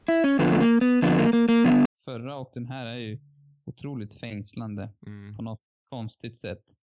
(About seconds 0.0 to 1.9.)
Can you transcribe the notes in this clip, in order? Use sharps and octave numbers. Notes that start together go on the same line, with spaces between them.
E4
C#4
F2 D3 F3 B3
A3
A#3
B3
F2 D3 F3 B3
A#3
A#3
A#3
D3 F3 B3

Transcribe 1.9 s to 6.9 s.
förra och den här är ju otroligt fängslande Mm. på något konstigt sätt.